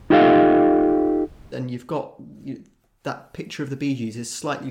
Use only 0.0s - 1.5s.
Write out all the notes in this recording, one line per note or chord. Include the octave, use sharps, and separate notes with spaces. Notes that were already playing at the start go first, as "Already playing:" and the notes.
D#4 F4 G4 A4 D#5 F5